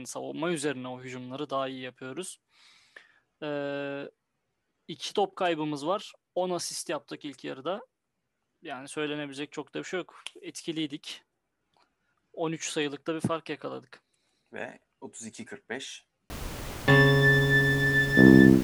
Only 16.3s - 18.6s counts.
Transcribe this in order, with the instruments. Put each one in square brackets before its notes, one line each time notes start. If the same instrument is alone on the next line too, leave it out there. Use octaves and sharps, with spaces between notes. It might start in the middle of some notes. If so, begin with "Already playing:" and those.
[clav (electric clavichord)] C#3 C4 [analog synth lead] A6
[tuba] C2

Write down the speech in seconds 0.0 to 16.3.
savunma üzerine o hücumları daha iyi yapıyoruz. Ee, iki top kaybımız var. 10 asist yaptık ilk yarıda. Yani söylenebilecek çok da bir şey yok. Etkiliydik. 13 sayılıkta bir fark yakaladık. Ve 32-45